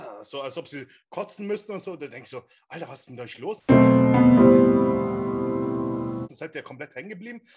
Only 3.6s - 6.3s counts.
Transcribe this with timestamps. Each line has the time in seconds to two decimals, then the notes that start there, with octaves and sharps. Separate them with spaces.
3.69 B2 F#3 A3 C4
4.14 B3
4.37 A2 G3 C4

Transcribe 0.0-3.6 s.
so als ob sie kotzen müssten und so. Da denke ich so, Alter, was ist denn da los?